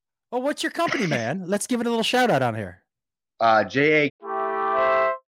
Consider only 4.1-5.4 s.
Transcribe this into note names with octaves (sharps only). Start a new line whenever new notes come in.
A3 E4 G4
C5 E5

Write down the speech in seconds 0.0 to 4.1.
Oh, what's your company, man? Let's give it a little shout out on here. Uh, J.A.